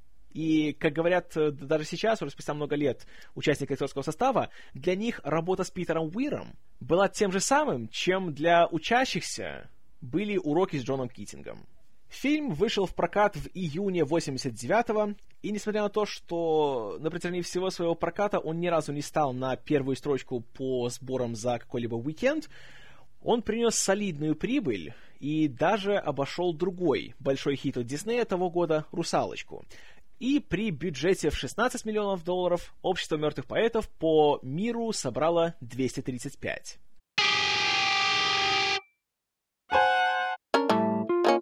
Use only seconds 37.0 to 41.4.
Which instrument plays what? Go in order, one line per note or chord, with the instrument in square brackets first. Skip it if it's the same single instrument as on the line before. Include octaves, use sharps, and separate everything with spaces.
[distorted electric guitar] G4 G#4
[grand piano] C5 G#5 A5 [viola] F#5
[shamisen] C#4 D4 A#4
[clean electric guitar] A2 G3 A5 [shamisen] E3 A3
[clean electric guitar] F4
[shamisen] D#3 A#3 C#4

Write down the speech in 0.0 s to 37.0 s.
И, как говорят э, даже сейчас, уже спустя много лет, участники актерского состава, для них работа с Питером Уиром была тем же самым, чем для учащихся были уроки с Джоном Китингом. Фильм вышел в прокат в июне 89-го, и несмотря на то, что на протяжении всего своего проката он ни разу не стал на первую строчку по сборам за какой-либо уикенд, он принес солидную прибыль и даже обошел другой большой хит от Диснея того года «Русалочку». И при бюджете в 16 миллионов долларов «Общество мертвых поэтов» по миру собрало 235.